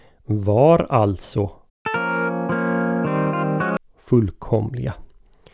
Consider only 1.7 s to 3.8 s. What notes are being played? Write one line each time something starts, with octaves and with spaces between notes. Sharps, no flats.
A4
F3 A#3 C#4 A#4
F3 A#3 C#4
D#3 G3 C4
F4
F3 G#3 C#4 F#4